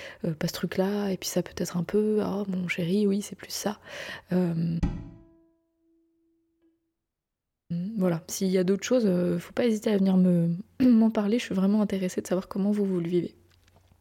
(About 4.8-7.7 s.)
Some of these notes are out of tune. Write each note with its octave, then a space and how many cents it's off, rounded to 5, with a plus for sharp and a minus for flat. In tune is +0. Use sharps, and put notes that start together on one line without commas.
E4 +0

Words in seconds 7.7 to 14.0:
voilà, s'il y a d'autres choses, euh, faut pas hésiter à venir m'en parler, je suis vraiment intéressée de savoir comment vous, vous le vivez.